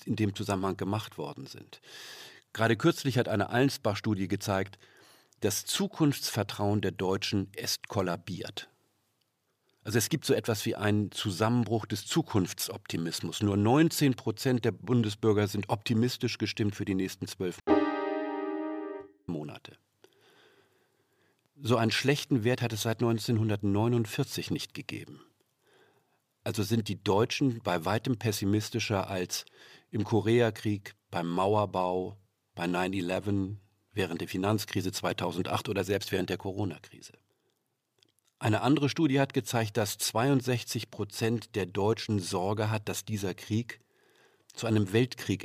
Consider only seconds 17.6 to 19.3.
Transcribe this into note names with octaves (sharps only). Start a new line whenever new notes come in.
D4 D#4 G4 G#4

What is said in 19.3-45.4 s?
Monate. So einen schlechten Wert hat es seit 1949 nicht gegeben. Also sind die Deutschen bei weitem pessimistischer als im Koreakrieg, beim Mauerbau, bei 9-11, während der Finanzkrise 2008 oder selbst während der Corona-Krise. Eine andere Studie hat gezeigt, dass 62 Prozent der Deutschen Sorge hat, dass dieser Krieg zu einem Weltkrieg